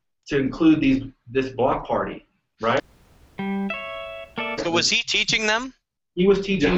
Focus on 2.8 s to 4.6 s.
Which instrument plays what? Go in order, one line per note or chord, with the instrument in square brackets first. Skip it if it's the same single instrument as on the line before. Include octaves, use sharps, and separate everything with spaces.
[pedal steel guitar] G3
C#5 E5
A#3 A4 D5 E5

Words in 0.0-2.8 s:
to include these this block party, right?